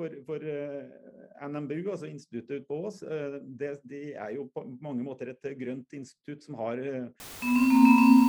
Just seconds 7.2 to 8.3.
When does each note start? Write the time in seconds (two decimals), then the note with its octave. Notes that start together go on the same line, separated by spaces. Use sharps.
7.42 B3
7.56 C4
7.70 A#3
7.85 B3
7.98 C4